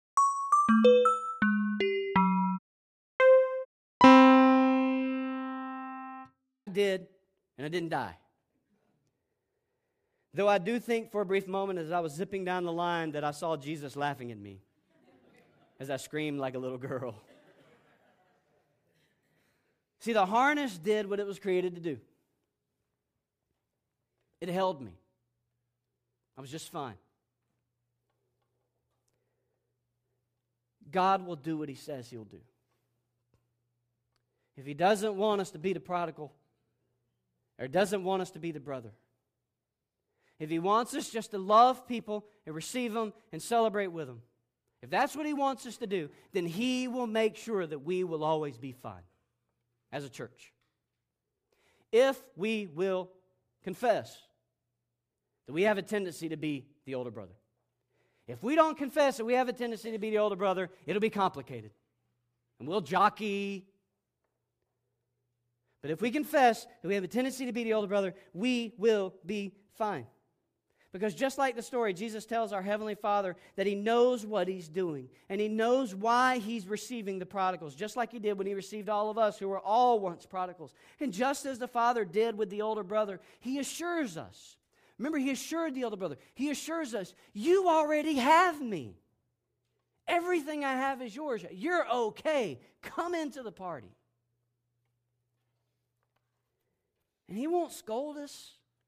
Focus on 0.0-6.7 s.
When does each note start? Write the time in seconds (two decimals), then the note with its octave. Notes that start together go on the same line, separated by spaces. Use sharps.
0.17 C#6
0.52 D6
0.69 A3
0.84 B4
1.05 E6
1.42 G#3
1.80 G4
2.16 F#3
3.20 C5
4.01 C4 B5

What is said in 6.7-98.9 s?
did, and I didn't die. Though I do think for a brief moment as I was zipping down the line that I saw Jesus laughing at me as I screamed like a little girl. See, the harness did what it was created to do it held me. I was just fine. God will do what He says He'll do. If He doesn't want us to be the prodigal, or doesn't want us to be the brother, if He wants us just to love people and receive them and celebrate with them, if that's what He wants us to do, then He will make sure that we will always be fine as a church. If we will confess that we have a tendency to be the older brother. If we don't confess that we have a tendency to be the older brother, it'll be complicated. And we'll jockey but if we confess that we have a tendency to be the older brother, we will be fine. Because just like the story, Jesus tells our Heavenly Father that He knows what He's doing and He knows why He's receiving the prodigals, just like He did when He received all of us who were all once prodigals. And just as the Father did with the older brother, He assures us. Remember, He assured the older brother, He assures us, You already have me. Everything I have is yours. You're okay. Come into the party. And he won't scold us.